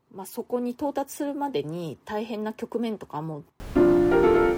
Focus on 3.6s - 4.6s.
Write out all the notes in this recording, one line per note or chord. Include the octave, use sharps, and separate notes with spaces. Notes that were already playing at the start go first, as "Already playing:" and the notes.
C2 A#2 F3 D4 F4
G4 A#4
F4 A4
F4 A4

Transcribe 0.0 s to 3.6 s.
まあ、そこに到達するまでに大変な局面とかも